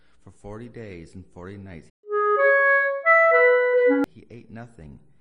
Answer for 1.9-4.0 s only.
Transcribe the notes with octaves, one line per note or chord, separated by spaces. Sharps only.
G#4
C#5
E5
B4
B4
C#4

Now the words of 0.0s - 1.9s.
For forty days and forty nights